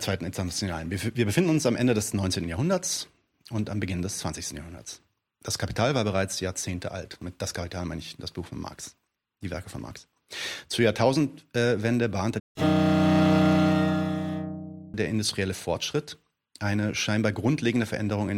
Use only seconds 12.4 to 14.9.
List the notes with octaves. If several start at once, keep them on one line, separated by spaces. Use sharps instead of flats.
F#2 D#3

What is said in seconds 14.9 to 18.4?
der industrielle Fortschritt eine scheinbar grundlegende Veränderung in